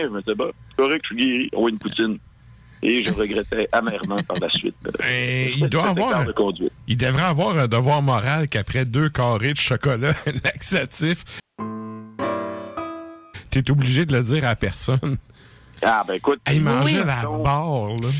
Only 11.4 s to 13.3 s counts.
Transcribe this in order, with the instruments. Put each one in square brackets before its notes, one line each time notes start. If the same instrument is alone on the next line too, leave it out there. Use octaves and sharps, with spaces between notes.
[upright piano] A2 C6
[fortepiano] G2 A#2 E4 [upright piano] C#5 D5
[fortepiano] E4 [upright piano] D#6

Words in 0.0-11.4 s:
Je me disais, bah, c'est correct, je suis guéri. Oh, une poutine. Et je regrettais amèrement par la suite. euh, Et il doit avoir. écart de conduite. Il devrait avoir un devoir moral qu'après deux carrés de chocolat laxatif,